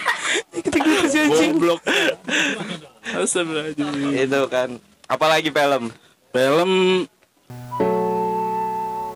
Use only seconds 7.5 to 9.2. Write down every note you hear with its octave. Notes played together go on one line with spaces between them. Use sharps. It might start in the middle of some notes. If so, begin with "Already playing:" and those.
Already playing: B2
B5
F#3 A3 A5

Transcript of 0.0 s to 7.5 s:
Goblok. Astagfirullahaladzim. itu kan. Apalagi film. Film